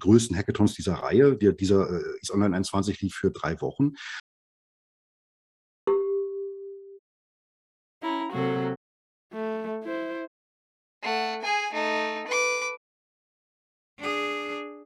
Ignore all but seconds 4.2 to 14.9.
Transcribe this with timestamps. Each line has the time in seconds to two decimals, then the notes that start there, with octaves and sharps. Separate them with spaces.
5.87 G4
8.02 C#4 E4 A#5
8.32 C3 F#3 A#3 F#4 A4
9.33 A3
9.83 E4 C5
11.02 A3 F#5
11.42 G#4 G#5
11.73 A3 D#4
12.27 B4 D6
14.00 D4 G#4